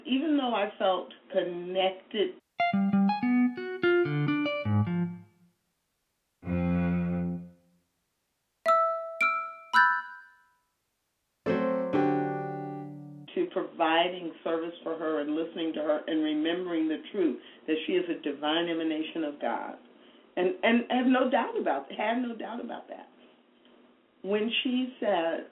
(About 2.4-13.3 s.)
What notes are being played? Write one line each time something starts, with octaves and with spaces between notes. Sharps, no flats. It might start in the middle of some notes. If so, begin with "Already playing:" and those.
F5
G3
G3
G#5
B3
F#4
F4
D3
D4
D5
G#2
F3
F2
E5 E6
E6 F6 D7
B5 E6 F#6 G6 A6
F#3 A3 C4 A4 C5 D5
D3 D4 F#4 G4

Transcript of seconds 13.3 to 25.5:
to providing service for her and listening to her and remembering the truth that she is a divine emanation of God, and and have no doubt about had no doubt about that. When she said,